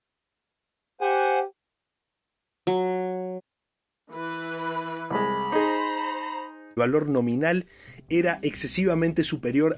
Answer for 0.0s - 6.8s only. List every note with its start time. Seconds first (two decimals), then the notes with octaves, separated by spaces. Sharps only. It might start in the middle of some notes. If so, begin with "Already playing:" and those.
1.01 G4 C5 F#5 G#5
2.67 F#3
4.12 E3 B4
5.10 C2 G#3 B5
5.52 D#4 G#4 C5 A#5